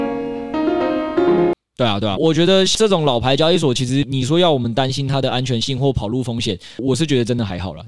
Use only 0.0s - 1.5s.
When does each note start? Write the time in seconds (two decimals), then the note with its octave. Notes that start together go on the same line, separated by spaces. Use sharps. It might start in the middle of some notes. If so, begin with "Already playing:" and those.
Already playing: A#3 C#4
0.54 D#4
0.67 F4
0.80 C4 D#4
1.17 C#4 F4
1.27 F3 G#3
1.38 F3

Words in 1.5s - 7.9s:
对啊，对啊，我觉得这种老牌交易所，其实你说要我们担心它的安全性或跑路风险，我是觉得真的还好啦。